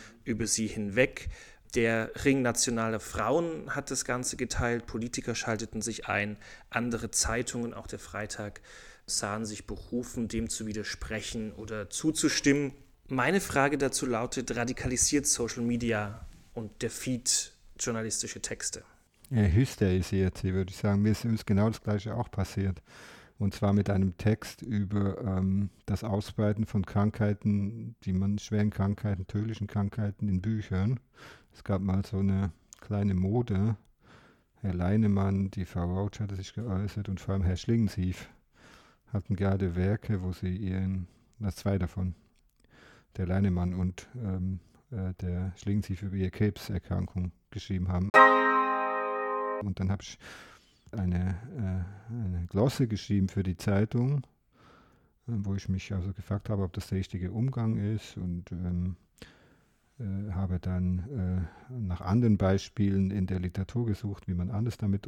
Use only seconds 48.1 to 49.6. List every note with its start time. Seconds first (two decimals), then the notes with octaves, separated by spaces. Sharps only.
48.14 G#3 C4 D#5 A#5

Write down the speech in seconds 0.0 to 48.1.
über sie hinweg. Der Ring nationaler Frauen hat das Ganze geteilt, Politiker schalteten sich ein, andere Zeitungen, auch der Freitag, sahen sich berufen, dem zu widersprechen oder zuzustimmen. Meine Frage dazu lautet, radikalisiert Social Media und der Feed journalistische Texte? Ja, hysterisiert sie, würde ich sagen. Mir ist uns genau das Gleiche auch passiert. Und zwar mit einem Text über ähm, das Ausbreiten von Krankheiten, die man schweren Krankheiten, tödlichen Krankheiten in Büchern. Es gab mal so eine kleine Mode. Herr Leinemann, die Frau Roach hatte sich geäußert und vor allem Herr Schlingensief hatten gerade Werke, wo sie ihren, das zwei davon, der Leinemann und ähm, äh, der Schlingensief über ihre Krebserkrankung geschrieben haben.